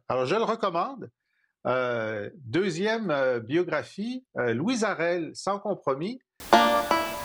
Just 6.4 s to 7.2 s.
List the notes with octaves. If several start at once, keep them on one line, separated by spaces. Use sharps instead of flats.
A#3 D4
E4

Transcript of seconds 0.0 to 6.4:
Alors, je le recommande. Euh, deuxième biographie, Louise Arel, Sans compromis.